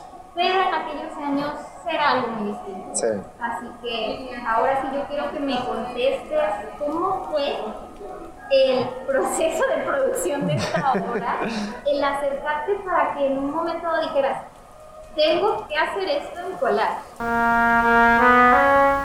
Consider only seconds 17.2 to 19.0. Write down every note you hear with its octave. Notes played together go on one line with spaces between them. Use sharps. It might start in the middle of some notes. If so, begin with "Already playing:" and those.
Already playing: A#3
A#3
B3
C#4